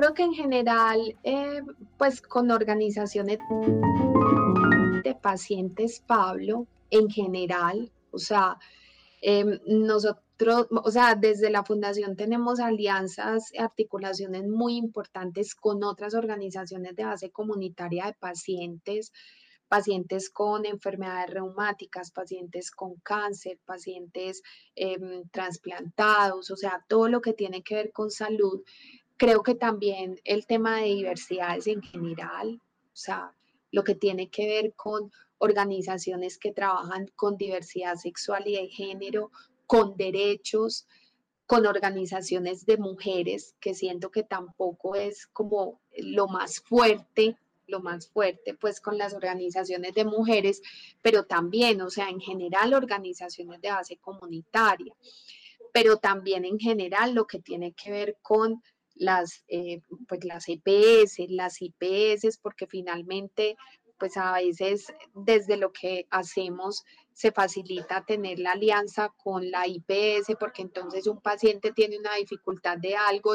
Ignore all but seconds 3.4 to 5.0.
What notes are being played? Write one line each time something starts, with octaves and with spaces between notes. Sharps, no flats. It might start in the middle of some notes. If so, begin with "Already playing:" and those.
Already playing: A5
A3
A2
F#2 A#5
C4
A2 C6
D#6
C#6
A2 D#6
F#3
D#6
A#1 F6
A#6
F#3